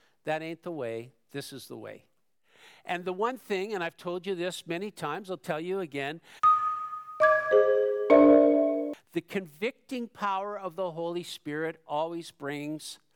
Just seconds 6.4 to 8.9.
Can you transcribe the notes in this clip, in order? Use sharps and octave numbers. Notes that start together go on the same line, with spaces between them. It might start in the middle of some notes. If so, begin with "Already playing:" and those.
D#6
D#5 D6 G#6
G#4 C5
D4 A#4 C5 D5 E5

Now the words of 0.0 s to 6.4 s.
that ain't the way, this is the way. And the one thing, and I've told you this many times, I'll tell you again